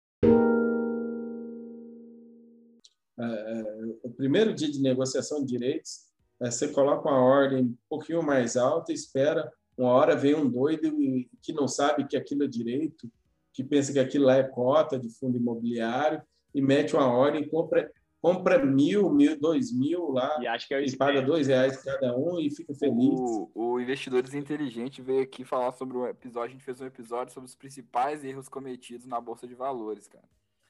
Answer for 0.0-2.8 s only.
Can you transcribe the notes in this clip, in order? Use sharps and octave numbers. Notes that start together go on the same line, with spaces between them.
A#3 D#4 G4 G#4 A#4 B4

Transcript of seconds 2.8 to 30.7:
É, é o primeiro dia de negociação de direitos, é, você coloca uma ordem um pouquinho mais alta, espera, uma hora vem um doido que não sabe que aquilo é direito, que pensa que aquilo lá é cota de fundo imobiliário, e mete uma ordem, compra, compra mil, mil, dois mil lá, e, acho que é e paga dois reais cada um e fica feliz. O, o Investidores Inteligentes veio aqui falar sobre um episódio, a gente fez um episódio sobre os principais erros cometidos na Bolsa de Valores, cara.